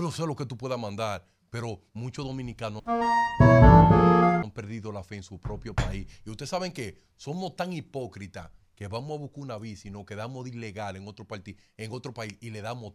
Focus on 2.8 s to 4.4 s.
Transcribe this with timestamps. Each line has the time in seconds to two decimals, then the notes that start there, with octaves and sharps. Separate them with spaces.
2.87 A#3
3.01 A#5
3.40 B2 E4 C#5
3.62 A1 G2 D4 A4
3.90 F3 A#3 G#4 A4
4.22 F5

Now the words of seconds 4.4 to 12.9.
han perdido la fe en su propio país. Y ustedes saben que somos tan hipócritas que vamos a buscar una y nos quedamos de ilegal en otro, en otro país y le damos